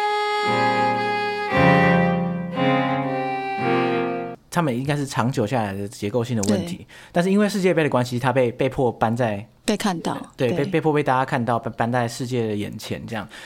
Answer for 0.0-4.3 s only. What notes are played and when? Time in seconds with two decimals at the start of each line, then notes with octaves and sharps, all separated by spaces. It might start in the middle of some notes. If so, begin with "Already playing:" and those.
Already playing: G#4
0.43 A#2 G3 C4
0.96 G#4
1.48 F2 C#3 G3 C4 G4
2.53 C#3 G#3 C4
3.05 G4
3.57 C3 F3 A#3